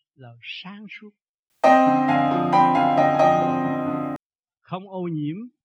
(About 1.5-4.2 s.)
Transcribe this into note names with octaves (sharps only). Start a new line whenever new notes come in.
C4 D#5 G5
D3
D3 F5 G#5
F3
C4 G5 B5
D3 F5 G#5
D3 D#5 G5
G#5
F3 D#5 G5
C4
D3
D3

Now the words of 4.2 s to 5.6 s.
không ô nhiễm,